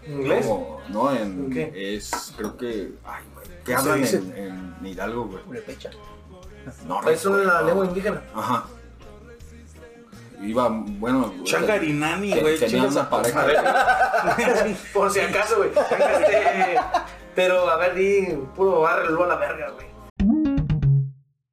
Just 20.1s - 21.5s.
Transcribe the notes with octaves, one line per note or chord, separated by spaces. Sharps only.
G3
D#4
C#4
D#3
D#3
C#3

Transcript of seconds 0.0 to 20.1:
¿Inglés? cómo- no, en ¿Qué? es, creo que, ay, güey, ¿qué ¿Qué se hablan en, en Hidalgo, güey? Purepecha. No, Es una lengua indígena. Ajá. Iba, bueno, güey, Changarinani, güey. tenía una pareja. Ver. Por si acaso, güey. Este, Pero a ver, di puro barrelo a la verga, güey.